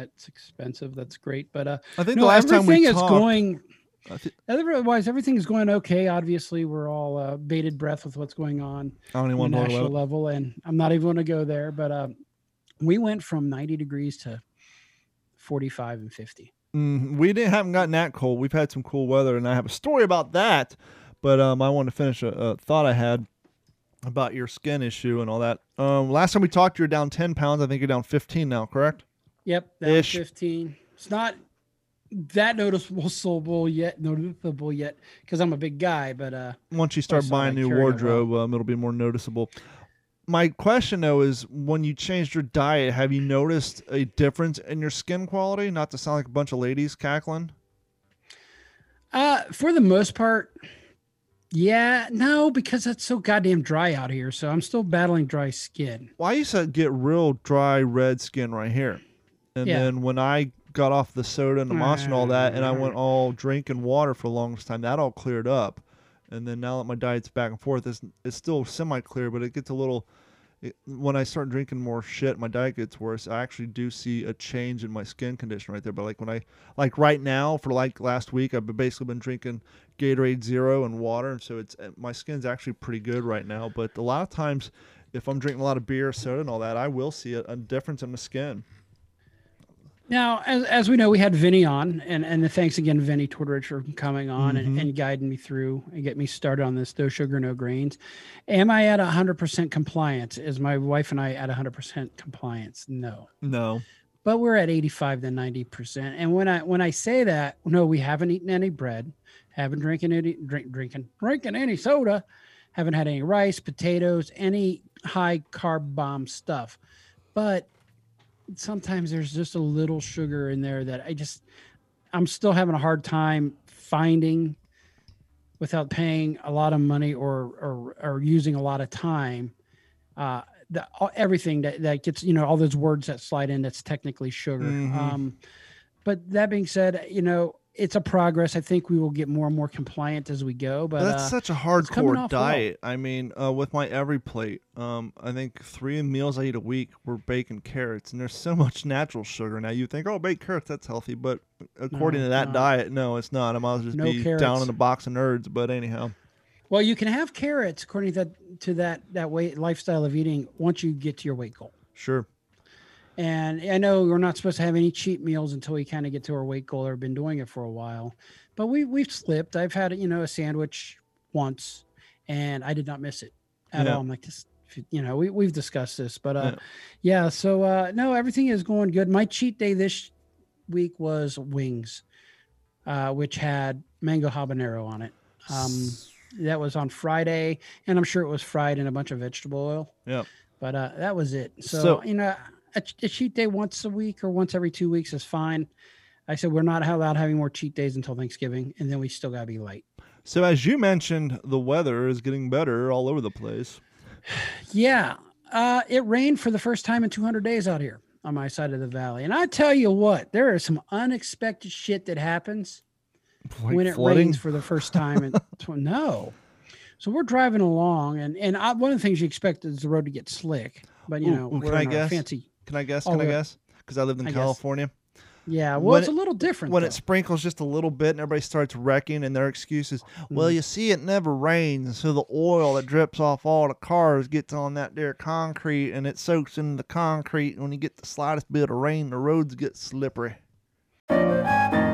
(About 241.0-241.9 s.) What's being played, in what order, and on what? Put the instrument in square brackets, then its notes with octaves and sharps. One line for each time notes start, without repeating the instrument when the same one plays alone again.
[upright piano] D#2 F3 D4 [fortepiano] C#4 D5 [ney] D#5
[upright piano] A#2 [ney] C5
[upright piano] G#1 G5 [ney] G#5
[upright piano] F2 A2 A6 [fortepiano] D#3 [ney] D#5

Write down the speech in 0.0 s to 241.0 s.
that's expensive. That's great, but uh, I think no, the last time we talked, going. Otherwise, everything is going okay. Obviously, we're all uh, bated breath with what's going on I don't even on the national level, and I'm not even going to go there. But uh, we went from 90 degrees to 45 and 50. Mm, we didn't haven't gotten that cold. We've had some cool weather, and I have a story about that. But um, I want to finish a, a thought I had about your skin issue and all that. Um, last time we talked, you were down ten pounds. I think you're down fifteen now, correct? Yep, down Ish. 15. It's not that noticeable yet, noticeable yet, because I'm a big guy. But uh, Once you start buying new well. wardrobe, um, it'll be more noticeable. My question though is, when you changed your diet, have you noticed a difference in your skin quality? Not to sound like a bunch of ladies cackling. uh, for the most part, yeah, no, because it's so goddamn dry out here. So I'm still battling dry skin. Well, I used to get real dry red skin right here, and Yeah. then when I got off the soda and the moss and all that, and I Mm. went all drinking water for the longest time, that all cleared up. And then now that my diet's back and forth, it's it's still semi clear, but it gets a little. It, when I start drinking more shit, my diet gets worse. I actually do see a change in my skin condition right there. But like when I like right now for like last week, I've basically been drinking Gatorade Zero and water, and so it's uh, my skin's actually pretty good right now. But a lot of times, if I'm drinking a lot of beer, soda, and all that, I will see a, a difference in the skin. Now, as, as we know, we had Vinny on, and, and thanks again, Vinny Torridge, for coming on Mm-hmm. and, and guiding me through and get me started on this no sugar, no grains. Am I at 100% compliance? Is my wife and I at 100% compliance? No. No, But we're at 85 to 90%. And when I when I say that, no, we haven't eaten any bread, haven't drinking any drink drinking drinking any soda, haven't had any rice, potatoes, any high carb bomb stuff. But sometimes there's just a little sugar in there that I just I'm still having a hard time finding without paying a lot of money or or, or using a lot of time. Uh, the, all- everything that, that gets you know all those words that slide in that's technically sugar. Mhm. Um, but that being said, you know it's a progress. I think we will get more and more compliant as we go. But that's uh, such a hardcore off well. diet. I mean, uh, with my every plate, um, I think three meals I eat a week were bacon carrots, and there's so much natural sugar now. You think, oh, baked carrots, that's healthy, but according No, to that no. diet, no, it's not. I might as well just No be down in a box of nerds. But anyhow, well, you can have carrots according to that to that that weight lifestyle of eating once you get to your weight goal. sure. And I know we're not supposed to have any cheat meals until we kind of get to our weight goal or been doing it for a while. But we we've slipped. I've had you know a sandwich once, and I did not miss it at Yeah. all. I'm like this, you know, we we've discussed this, but uh, yeah. So uh, no, everything is going good. My cheat day this week was wings, uh, which had mango habanero on it. Um, that was on Friday, and I'm sure it was fried in a bunch of vegetable oil. Yeah. But uh, that was it. So, So- you know, a, a cheat day once a week or once every two weeks is fine. I said we're not allowed having more cheat days until Thanksgiving, and then we still gotta be light. So as you mentioned, the weather is getting better all over the place. Yeah. Uh, it rained for the first time in 200 days out here on my side of the valley. And I tell you what, there is some unexpected shit that happens Like when it flooding? rains for the first time. in tw- no. So we're driving along, and and I, one of the things you expect is the road to get slick, but you know, ooh, we're I in our guess? fancy. Can I guess? Oh, Can I yeah. guess? Because I lived in I guess. California. Yeah, well, When it's it- a little different. When though. it sprinkles just a little bit and everybody starts wrecking, and their excuse is, Mm-hmm. well, you see, it never rains, so the oil that drips off all the cars gets on that there concrete, and it soaks into the concrete. And when you get the slightest bit of rain, the roads get slippery.